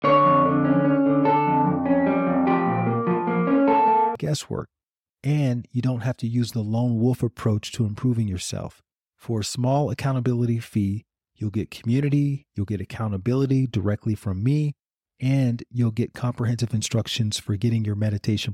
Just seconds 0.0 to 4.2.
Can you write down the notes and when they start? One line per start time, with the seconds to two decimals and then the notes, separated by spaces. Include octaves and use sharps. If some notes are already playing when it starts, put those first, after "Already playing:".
0.04 D3 C#5
0.25 F2
0.45 D3
0.65 C#4
0.85 C#4
1.06 D3
1.25 D3 A4
1.46 F2
1.67 F2
1.86 C#4
2.06 G3
2.27 F2
2.47 F3 G4
2.67 A#2
2.87 A#3
3.07 F3
3.27 A#3
3.47 C#4
3.67 A#3 A4
3.88 A#3